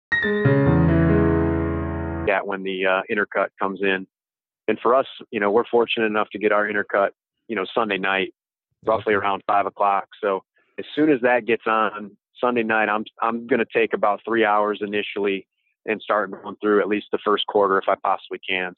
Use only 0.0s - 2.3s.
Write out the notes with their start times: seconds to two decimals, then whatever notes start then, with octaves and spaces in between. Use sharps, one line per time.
0.12 A#6
0.22 G#3 A6
0.45 C#3
0.66 E2
0.88 E3
1.09 G#3